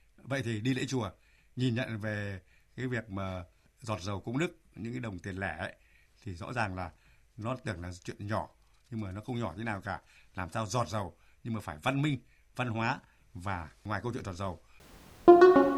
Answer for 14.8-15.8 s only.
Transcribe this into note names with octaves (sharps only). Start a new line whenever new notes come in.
F4
F#4
C#4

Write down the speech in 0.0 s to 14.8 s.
Vậy thì đi lễ chùa nhìn nhận về cái việc mà giọt dầu công đức những cái đồng tiền lẻ ấy, thì rõ ràng là nó tưởng là chuyện nhỏ nhưng mà nó không nhỏ thế nào cả. Làm sao giọt dầu nhưng mà phải văn minh văn hóa và ngoài câu chuyện giọt dầu